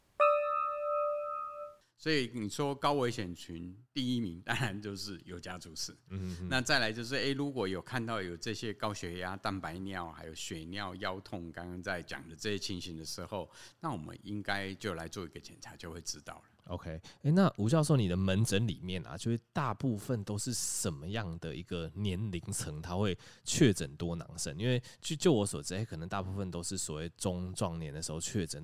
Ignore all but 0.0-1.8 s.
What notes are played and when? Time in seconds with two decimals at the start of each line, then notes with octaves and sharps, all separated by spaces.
0.20 D5 D#6 E6